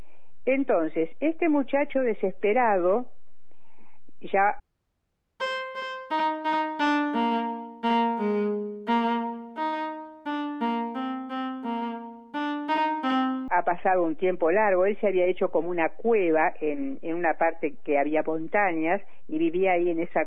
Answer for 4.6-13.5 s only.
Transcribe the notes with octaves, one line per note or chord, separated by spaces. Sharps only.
C5
C5
D#4
D#4
D4
A#3
A#3
G#3
A#3
D#4
D4
A#3
C4
C4
A#3
D4
D#4
C4